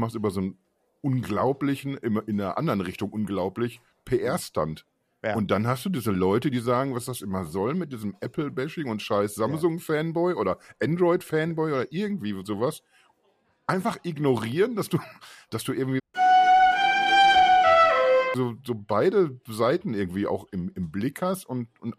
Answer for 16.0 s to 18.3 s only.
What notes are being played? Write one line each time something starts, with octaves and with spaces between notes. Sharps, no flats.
F#5
G5
G5
F#5
E5
C5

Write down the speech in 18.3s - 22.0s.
so, so beide Seiten irgendwie auch im, im Blick hast und, und